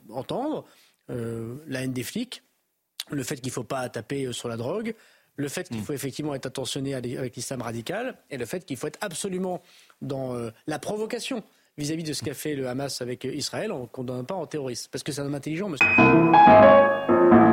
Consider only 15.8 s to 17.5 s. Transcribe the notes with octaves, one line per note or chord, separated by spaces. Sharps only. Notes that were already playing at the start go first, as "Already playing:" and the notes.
D#7
C2
E3
G#5
G#1
C#5
F2
A1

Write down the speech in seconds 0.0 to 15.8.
entendre, la haine des flics, le fait qu'il ne faut pas taper sur la drogue, le fait qu'il mm. faut effectivement être attentionné avec l'islam radical, et le fait qu'il faut être absolument dans la provocation vis-à-vis de ce qu'a fait le Hamas avec Israël, on ne condamne pas en terroriste. Parce que c'est un homme intelligent, M.